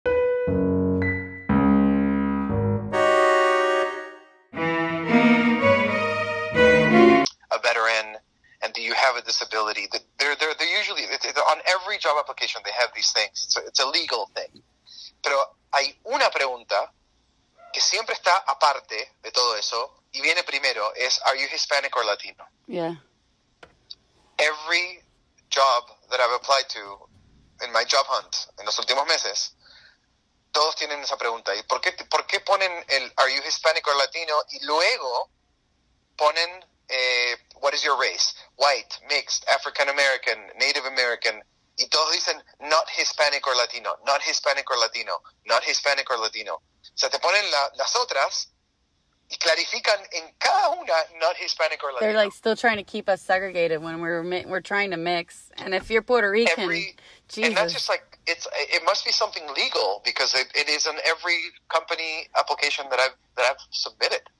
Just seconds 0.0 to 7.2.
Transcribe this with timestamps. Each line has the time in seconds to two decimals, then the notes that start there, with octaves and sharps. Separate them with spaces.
0.06 B4
0.47 F#1
1.02 B6
1.49 C#2
2.49 G#1
2.92 D#4 F#4 G4 C#5 D#5 A#5
4.56 E3
5.06 A#3 B3 D#4 A#4
5.59 G#2 B4 C#5
5.89 A#4 D#5
6.52 D2 D#3 D#4 B4
6.90 A3 C#4 F4 F#4